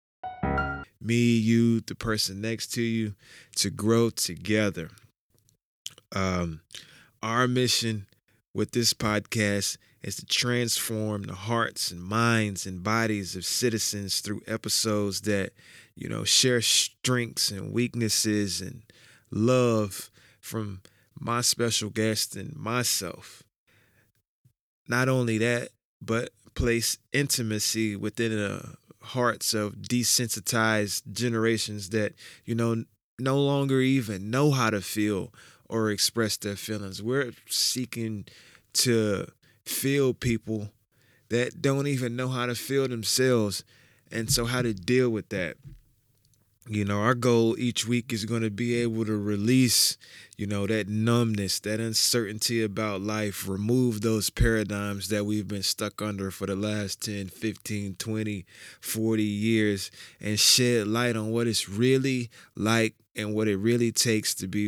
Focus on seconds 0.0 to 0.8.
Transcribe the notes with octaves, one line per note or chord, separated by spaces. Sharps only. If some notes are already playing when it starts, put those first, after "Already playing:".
F#5
C#2
F6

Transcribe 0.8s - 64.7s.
me, you, the person next to you to grow together. Um, our mission with this podcast is to transform the hearts and minds and bodies of citizens through episodes that you know, share strengths and weaknesses and love from my special guest and myself. Not only that, but place intimacy within the hearts of desensitized generations that, you know, no longer even know how to feel or express their feelings. We're seeking to feel people that don't even know how to feel themselves. And so, how to deal with that you know our goal each week is going to be able to release you know that numbness that uncertainty about life remove those paradigms that we've been stuck under for the last 10 15 20 40 years and shed light on what it's really like and what it really takes to be